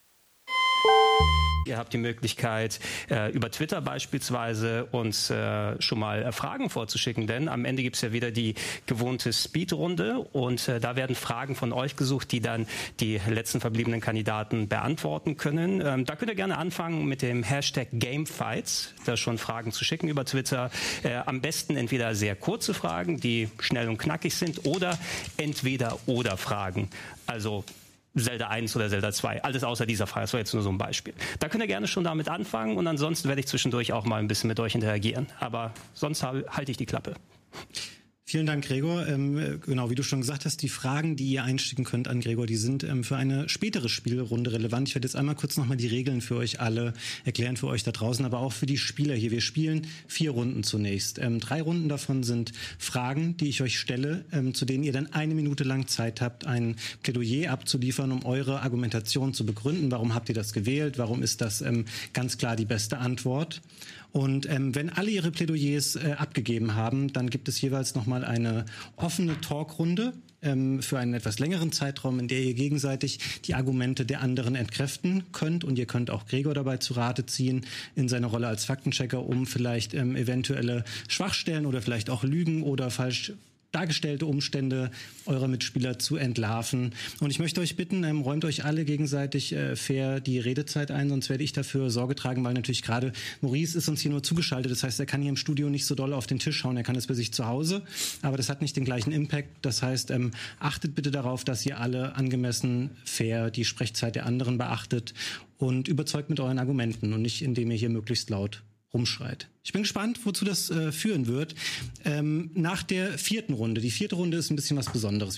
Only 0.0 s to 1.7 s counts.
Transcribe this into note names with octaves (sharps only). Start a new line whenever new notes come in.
C6
A4 G5
D#2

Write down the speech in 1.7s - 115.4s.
Ihr habt die Möglichkeit, Möglichkeit, äh, über Twitter beispielsweise uns äh, schon mal äh, Fragen vorzuschicken, denn am Ende gibt's ja wieder die gewohnte Speedrunde und äh, da werden Fragen von euch gesucht, die dann die letzten verbliebenen Kandidaten beantworten können. Ähm, da könnt ihr gerne anfangen mit dem Hashtag Gamefights, da schon Fragen zu schicken über Twitter. Äh, am besten entweder sehr kurze Fragen, die schnell und knackig sind, oder entweder oder Fragen. Also Zelda 1 oder Zelda 2. Alles außer dieser Frage. Das war jetzt nur so ein Beispiel. Da könnt ihr gerne schon damit anfangen und ansonsten werde ich zwischendurch auch mal ein bisschen mit euch interagieren. Aber sonst halte ich die Klappe. Vielen Dank, Gregor. Ähm, genau, wie du schon gesagt hast, die Fragen, die ihr einsticken könnt an Gregor, die sind ähm, für eine spätere Spielrunde relevant. Ich werde jetzt einmal kurz nochmal die Regeln für euch alle erklären, für euch da draußen, aber auch für die Spieler hier. Wir spielen vier Runden zunächst. Ähm, drei Runden davon sind Fragen, die ich euch stelle, ähm, zu denen ihr dann eine Minute lang Zeit habt, ein Plädoyer abzuliefern, um eure Argumentation zu begründen. Warum habt ihr das gewählt? Warum ist das ähm, ganz klar die beste Antwort? Und ähm, wenn alle ihre Plädoyers äh, abgegeben haben, dann gibt es jeweils nochmal eine offene Talkrunde ähm, für einen etwas längeren Zeitraum, in der ihr gegenseitig die Argumente der anderen entkräften könnt. Und ihr könnt auch Gregor dabei zu Rate ziehen in seiner Rolle als Faktenchecker, um vielleicht ähm, eventuelle Schwachstellen oder vielleicht auch Lügen oder falsch dargestellte Umstände eurer Mitspieler zu entlarven. Und ich möchte euch bitten, ähm, räumt euch alle gegenseitig äh, fair die Redezeit ein, sonst werde ich dafür Sorge tragen, weil natürlich gerade Maurice ist uns hier nur zugeschaltet. Das heißt, er kann hier im Studio nicht so doll auf den Tisch schauen, er kann es bei sich zu Hause, aber das hat nicht den gleichen Impact. Das heißt, ähm, achtet bitte darauf, dass ihr alle angemessen fair die Sprechzeit der anderen beachtet und überzeugt mit euren Argumenten und nicht, indem ihr hier möglichst laut rumschreit. Ich bin gespannt, wozu das äh, führen wird. Ähm, nach der vierten Runde. Die vierte Runde ist ein bisschen was Besonderes.